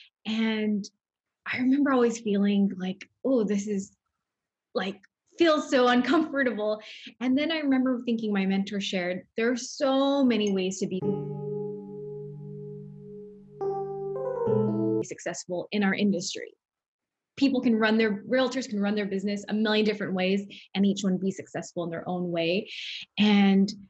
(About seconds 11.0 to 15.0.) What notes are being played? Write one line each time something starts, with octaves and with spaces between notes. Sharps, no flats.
D3 G3 G#4
G4
C5
B4
A#4
B2 G#3 A4
E4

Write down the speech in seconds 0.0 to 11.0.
And I remember always feeling like, oh, this is like feels so uncomfortable. And then I remember thinking my mentor shared there are so many ways to be